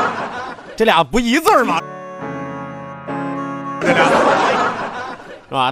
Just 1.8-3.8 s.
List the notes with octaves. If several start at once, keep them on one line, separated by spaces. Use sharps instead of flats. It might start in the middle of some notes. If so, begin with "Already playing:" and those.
Already playing: D3 F#3 A3 C#5
F2 C#3 E3 A3
C#3 F3 A3 C#4 C5
C#5
C#5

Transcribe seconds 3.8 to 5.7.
这俩。”是吧？